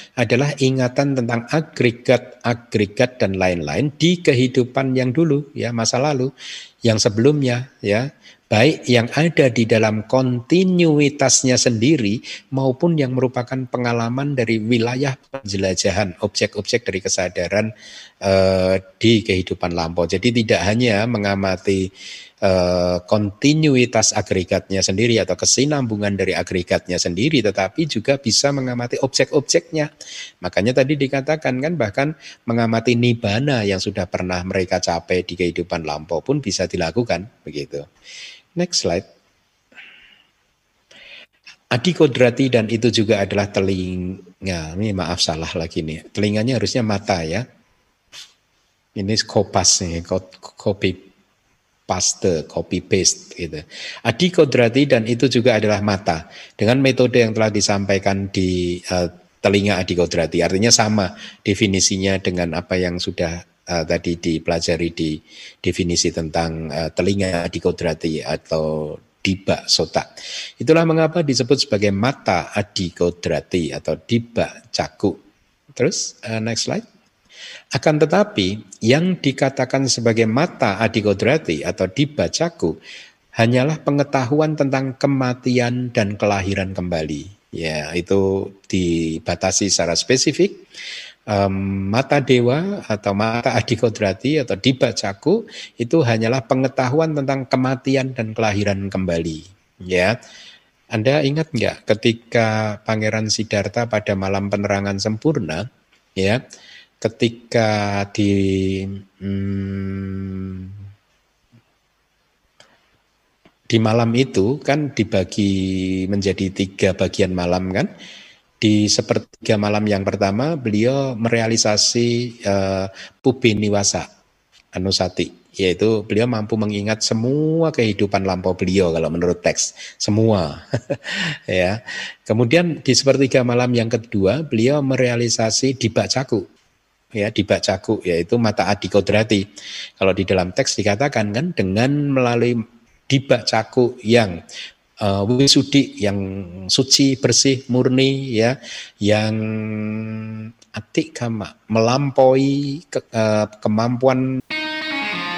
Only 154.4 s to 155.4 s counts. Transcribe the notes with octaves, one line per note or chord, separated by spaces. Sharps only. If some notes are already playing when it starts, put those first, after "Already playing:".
D#4
D#4
C#4
G#3
F3